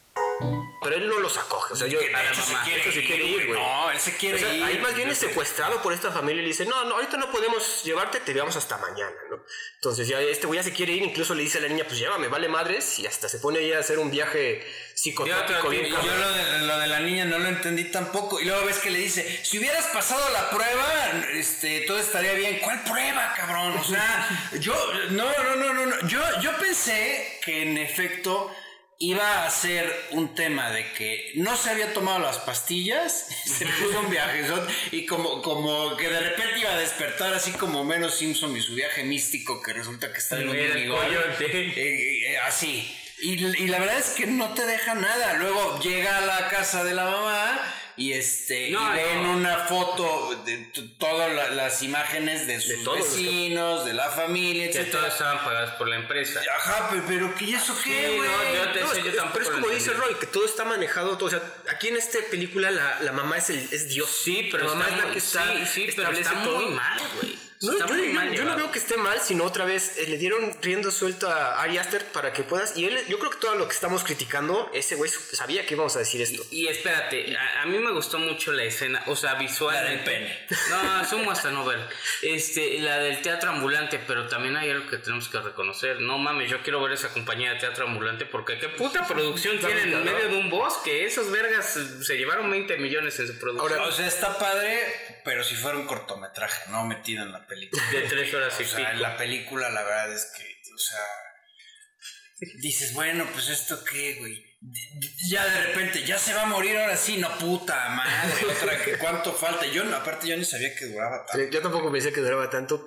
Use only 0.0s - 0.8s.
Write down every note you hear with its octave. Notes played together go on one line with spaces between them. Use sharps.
G#4 B4 C5 F#5 A#5 C6
B1 B2 D#3 B3 D4
B5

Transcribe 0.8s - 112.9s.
pero él no los acoge. O sea, yo... Se quiere, se quiere ir, güey. No, él se quiere ir. Ahí más bien es secuestrado por esta familia y le dice, no, no, ahorita no podemos llevarte, te llevamos hasta mañana, ¿no? Entonces ya este güey ya se quiere ir, incluso le dice a la niña, pues llévame, vale madres, y hasta se pone ahí a hacer un viaje psicotrópico. Yo, yo lo, de, lo de la niña no lo entendí tampoco. Y luego ves que le dice, si hubieras pasado la prueba, este, todo estaría bien. ¿Cuál prueba, cabrón? O sea, yo, no, no, no, no, no. Yo, yo pensé que en efecto iba a ser un tema de que no se había tomado las pastillas, se puso un viaje y como, como que de repente iba a despertar así como menos Simpson y su viaje místico que resulta que está en un eh, así. Y, y, la verdad es que no te deja nada. Luego llega a la casa de la mamá y este y ven una foto de todas las imágenes de sus vecinos, de la familia, etc. Que todas estaban pagadas por la empresa. Ajá, pero, que eso qué, güey. no, pero es como dice Roy, que todo está manejado, todo, o sea, aquí en esta película la, la mamá es, el, es Dios. Sí, pero la mamá es la que está, sí, sí, pero está muy mal, güey. No, yo, no veo que esté mal, sino otra vez eh, le dieron riendo suelto a Ari Aster para que puedas. Y él, yo creo que todo lo que estamos criticando, ese güey sabía que íbamos a decir esto. Y, espérate, a, mí me gustó mucho la escena, o sea, visual. La del pene. No, asumo hasta no ver. Este, la del teatro ambulante, pero también hay algo que tenemos que reconocer. No mames, yo quiero ver esa compañía de teatro ambulante porque qué puta producción tienen en medio de un bosque. Esos vergas se llevaron 20 millones en su producción. Ahora, o sea, está padre, pero si fuera un cortometraje, no metido en la película. De tres horas y o sea, En la película, la verdad es que, o sea. dices, bueno, pues esto qué, güey. Ya de repente, ya se va a morir ahora sí, no puta madre. Otra que cuánto falta. Yo, aparte, yo ni sabía que duraba tanto. yo tampoco pensé que duraba tanto.